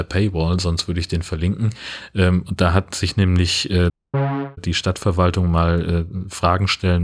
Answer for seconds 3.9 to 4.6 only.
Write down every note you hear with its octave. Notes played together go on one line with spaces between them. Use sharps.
C#3